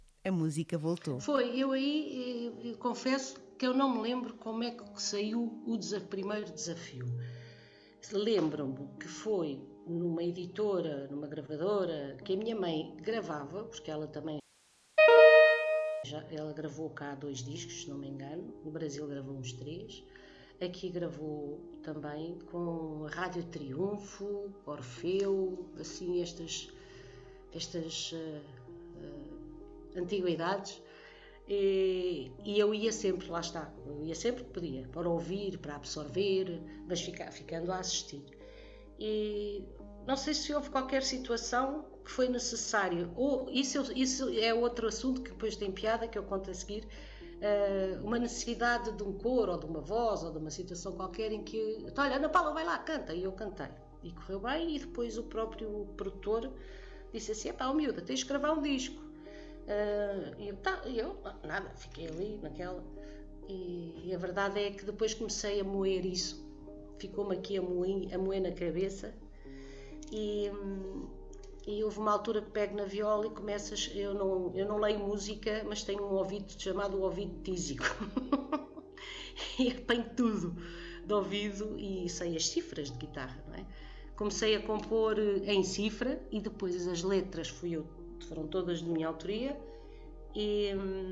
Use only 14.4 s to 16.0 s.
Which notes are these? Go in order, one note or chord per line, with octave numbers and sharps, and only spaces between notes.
D#5
A#4
D#5